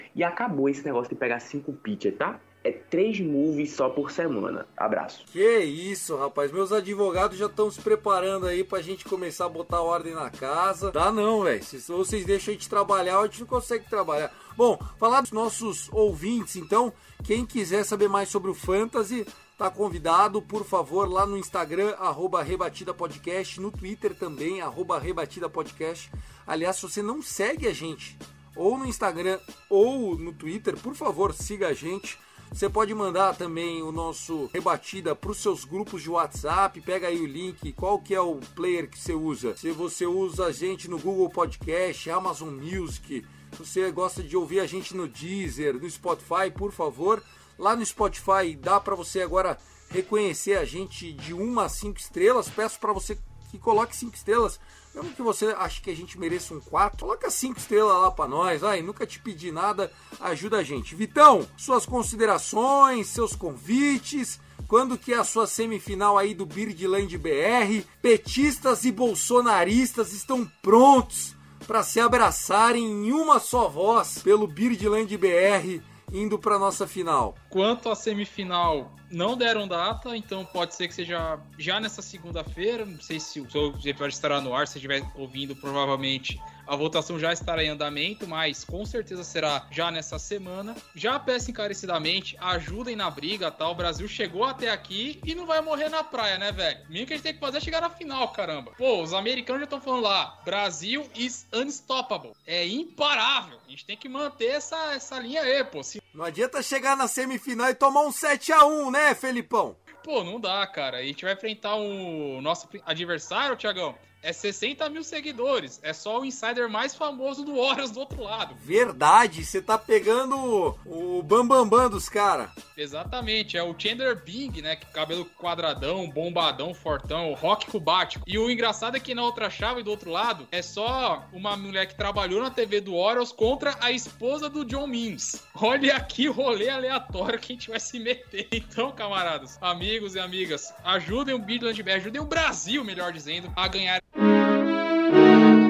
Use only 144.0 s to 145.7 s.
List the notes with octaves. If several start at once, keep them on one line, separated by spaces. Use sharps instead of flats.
G#3 C#4 D#4
E4
D#3 A3 D#4 F#4